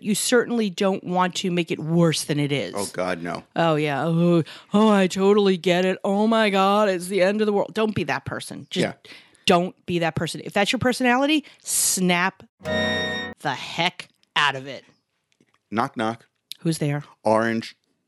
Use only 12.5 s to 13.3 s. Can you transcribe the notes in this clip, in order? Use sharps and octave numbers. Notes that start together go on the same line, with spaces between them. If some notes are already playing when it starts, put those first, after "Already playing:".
F#2 D#3 A3 B3 A#6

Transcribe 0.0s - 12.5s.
you certainly don't want to make it worse than it is. Oh God, no. Oh yeah. Oh, oh, I totally get it. Oh my god, it's the end of the world. Don't be that person. Just Yeah. don't be that person. If that's your personality, snap